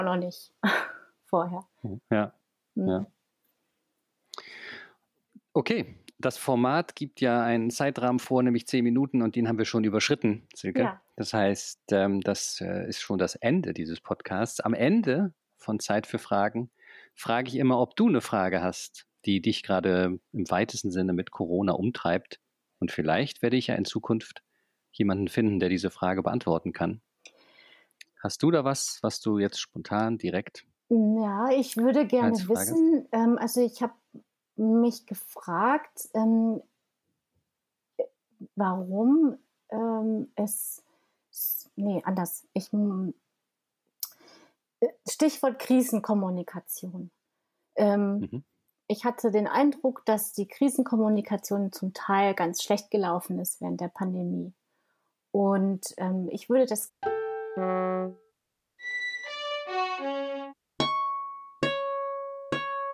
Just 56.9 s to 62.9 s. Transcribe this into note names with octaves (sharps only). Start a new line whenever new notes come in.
A4 G5
F#3
B6
D5
F#4
C#4
C#6
C#5
C#5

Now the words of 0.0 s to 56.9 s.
noch nicht vorher. Ja. Mhm. ja. Okay, das Format gibt ja einen Zeitrahmen vor, nämlich zehn Minuten, und den haben wir schon überschritten, Silke. Ja. Das heißt, ähm, das äh, ist schon das Ende dieses Podcasts. Am Ende von Zeit für Fragen frage ich immer, ob du eine Frage hast, die dich gerade im weitesten Sinne mit Corona umtreibt. Und vielleicht werde ich ja in Zukunft jemanden finden, der diese Frage beantworten kann. Hast du da was, was du jetzt spontan direkt? Ja, ich würde gerne wissen, ähm, also ich habe mich gefragt, ähm, warum ähm, es, nee, anders, ich, Stichwort Krisenkommunikation. Ähm, mhm. Ich hatte den Eindruck, dass die Krisenkommunikation zum Teil ganz schlecht gelaufen ist während der Pandemie. Und ähm, ich würde das